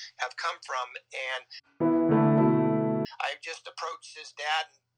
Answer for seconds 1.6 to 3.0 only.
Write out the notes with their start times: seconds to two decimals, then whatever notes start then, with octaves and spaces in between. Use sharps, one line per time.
1.80 E3 B3 E4
2.09 D3 A3 E4
2.38 B2 A3 E4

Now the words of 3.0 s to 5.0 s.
I just approached his dad and